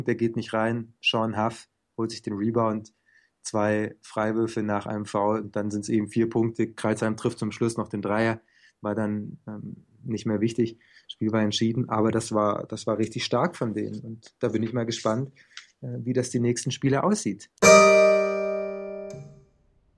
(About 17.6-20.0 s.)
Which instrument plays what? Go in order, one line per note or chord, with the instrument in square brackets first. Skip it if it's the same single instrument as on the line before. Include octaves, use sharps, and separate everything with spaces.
[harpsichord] G3 A#4 D5 D#5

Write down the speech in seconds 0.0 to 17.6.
Der geht nicht rein. Sean Huff holt sich den Rebound zwei Freiwürfe nach einem Foul und dann sind es eben vier Punkte. Kreuzheim trifft zum Schluss noch den Dreier, war dann ähm, nicht mehr wichtig. Spiel war entschieden, aber das war, das war richtig stark von denen und da bin ich mal gespannt, äh, wie das die nächsten Spiele aussieht.